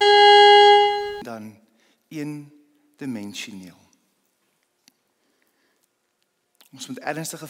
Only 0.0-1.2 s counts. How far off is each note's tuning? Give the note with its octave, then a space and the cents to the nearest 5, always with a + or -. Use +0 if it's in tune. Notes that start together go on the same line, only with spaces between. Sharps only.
G#4 -20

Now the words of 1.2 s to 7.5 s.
dan eendimensioneel? Ons moet ernstige